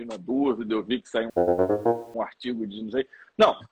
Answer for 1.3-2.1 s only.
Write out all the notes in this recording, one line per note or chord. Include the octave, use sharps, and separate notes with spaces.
F2
F2
F#2
G#2
A#2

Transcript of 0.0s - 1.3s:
na dúvida, eu vi que saiu